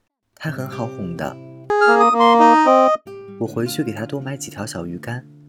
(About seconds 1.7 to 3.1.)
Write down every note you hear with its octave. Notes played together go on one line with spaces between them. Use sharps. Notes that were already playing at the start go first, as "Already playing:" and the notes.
Already playing: G#4
F6
A#3
D#6
A#3
C6
D#4 D#5
C4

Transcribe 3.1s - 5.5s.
我回去给它多买几条小鱼干，